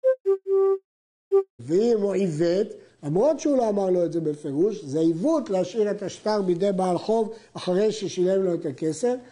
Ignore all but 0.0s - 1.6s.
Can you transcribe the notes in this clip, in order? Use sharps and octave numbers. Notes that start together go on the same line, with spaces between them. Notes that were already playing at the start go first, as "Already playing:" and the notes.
C5
G4
G4
G4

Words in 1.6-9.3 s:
ואם הוא עיוות, למרות שהוא לא אמר לו את זה בפירוש, זה עיוות להשאיר את השטר בידי בעל חוב אחרי ששילם לו את הכסף,